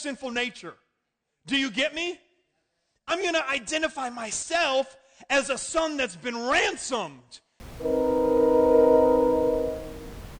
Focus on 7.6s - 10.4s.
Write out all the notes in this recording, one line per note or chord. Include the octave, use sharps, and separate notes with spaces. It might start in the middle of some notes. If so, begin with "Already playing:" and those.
C4 D#4 A#4 B4